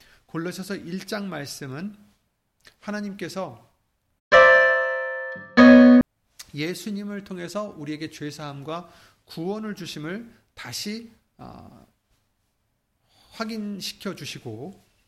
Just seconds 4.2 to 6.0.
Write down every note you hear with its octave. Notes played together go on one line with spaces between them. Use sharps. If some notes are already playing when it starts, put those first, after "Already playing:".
C5 D5 E5 A#5
B3 C#5 D#5